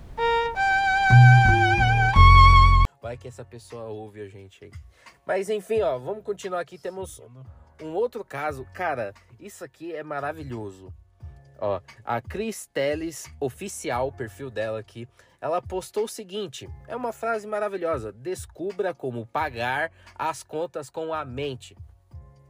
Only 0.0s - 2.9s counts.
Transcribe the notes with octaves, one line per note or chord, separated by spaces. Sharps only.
A#4
G5
B2
G#2 F4
D#1 B3
F1 C#6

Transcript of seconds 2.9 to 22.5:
vai que essa pessoa ouve a gente aí. Mas enfim, ó, vamos continuar aqui. Temos um outro caso. Cara, isso aqui é maravilhoso. Ó, a Cris Teles, oficial, o perfil dela aqui, ela postou o seguinte: é uma frase maravilhosa. Descubra como pagar as contas com a mente.